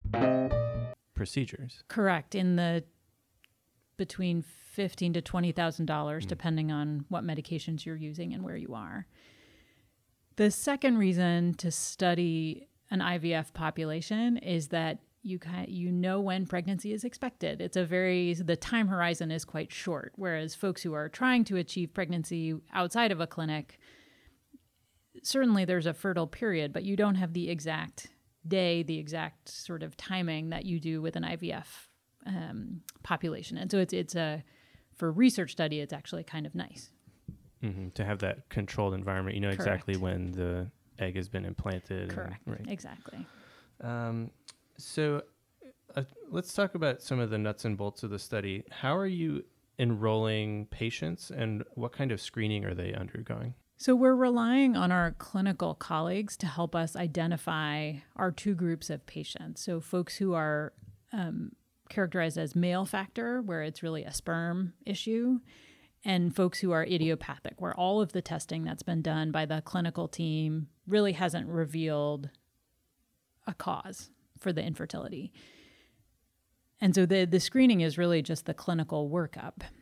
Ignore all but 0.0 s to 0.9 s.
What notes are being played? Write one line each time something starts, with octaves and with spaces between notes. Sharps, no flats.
G#2
A#2
C3 D#5
A#2 D5
A#2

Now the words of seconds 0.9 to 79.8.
procedures. Correct. In the between fifteen to twenty thousand dollars, mm. depending on what medications you're using and where you are. The second reason to study an IVF population is that you you know when pregnancy is expected. It's a very the time horizon is quite short. Whereas folks who are trying to achieve pregnancy outside of a clinic, certainly there's a fertile period, but you don't have the exact day, the exact sort of timing that you do with an IVF um, population. And so it's it's a for research study, it's actually kind of nice mm-hmm. to have that controlled environment. You know Correct. exactly when the egg has been implanted. Correct. And, right. Exactly. Um, so uh, let's talk about some of the nuts and bolts of the study. How are you enrolling patients, and what kind of screening are they undergoing? So, we're relying on our clinical colleagues to help us identify our two groups of patients. So, folks who are um, characterized as male factor, where it's really a sperm issue, and folks who are idiopathic, where all of the testing that's been done by the clinical team really hasn't revealed a cause for the infertility. And so the, the screening is really just the clinical workup.